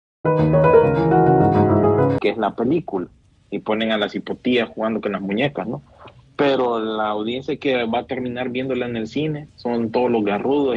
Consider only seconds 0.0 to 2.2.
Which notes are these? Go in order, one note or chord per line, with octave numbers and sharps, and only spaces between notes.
D#3 B4
D#2
D#3 C#5
D#3 B4
A#4
C#2
E3
E3 F#4
C#3 F#4
G#2 F#4
G#2 F#4
G#2 E4
G#2 G#4
C#3 B4